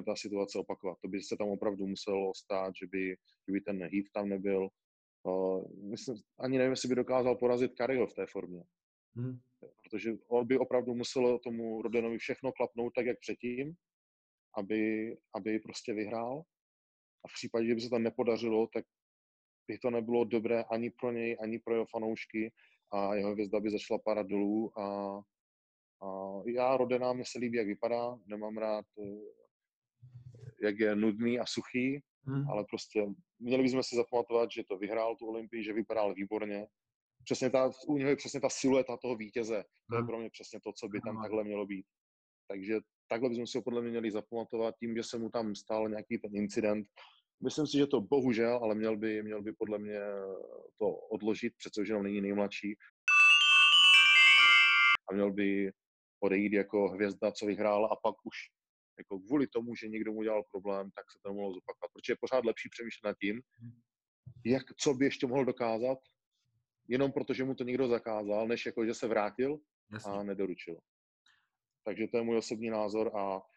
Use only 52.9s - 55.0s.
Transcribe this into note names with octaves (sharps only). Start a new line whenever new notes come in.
D6 F#6 E7
E7
F7
G7
C#6 F#6
F7
F#7
E7
D#6 G6 D7
D7
C7
C#7
D6 F6 D7
C#7
C#6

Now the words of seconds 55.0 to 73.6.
a měl by odejít jako hvězda, co vyhrál a pak už jako kvůli tomu, že někdo mu dělal problém, tak se to mohlo zopakovat. Protože je pořád lepší přemýšlet nad tím, hmm jak, co by ještě mohl dokázat, jenom protože mu to někdo zakázal, než jako, že se vrátil Jasně. a nedoručil. Takže to je můj osobní názor a